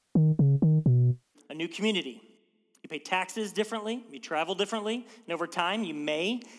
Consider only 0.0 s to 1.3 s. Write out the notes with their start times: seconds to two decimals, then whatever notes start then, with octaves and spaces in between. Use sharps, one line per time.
0.15 D#3
0.39 C#3
0.62 D#3
0.86 B2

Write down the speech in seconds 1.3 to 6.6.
a new community. You pay taxes differently, you travel differently, and over time you may